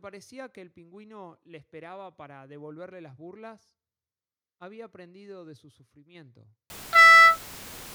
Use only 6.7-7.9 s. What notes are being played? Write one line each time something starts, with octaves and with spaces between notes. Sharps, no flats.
E5